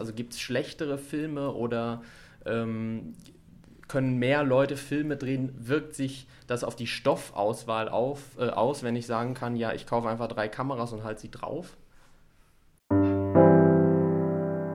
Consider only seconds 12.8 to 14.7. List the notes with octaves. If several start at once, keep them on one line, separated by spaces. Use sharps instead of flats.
G2
E3 G3 C4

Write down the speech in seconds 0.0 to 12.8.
Also gibt es schlechtere Filme oder ähm, können mehr Leute Filme drehen? Wirkt sich das auf die Stoffauswahl auf, äh, aus, wenn ich sagen kann, ja, ich kaufe einfach drei Kameras und halte sie drauf?